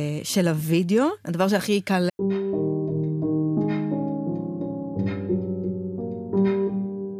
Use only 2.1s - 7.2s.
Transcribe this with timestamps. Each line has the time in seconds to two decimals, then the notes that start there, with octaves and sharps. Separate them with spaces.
2.19 G3
2.53 D#3
2.88 D#3
3.22 D#3
3.57 G#3
3.91 C#4
4.26 F3
4.61 C#4
4.95 G2
5.29 F#3
5.64 F#3
5.98 A#3
6.33 G3
6.67 G3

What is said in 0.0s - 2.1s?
של הווידאו, הדבר שהכי קל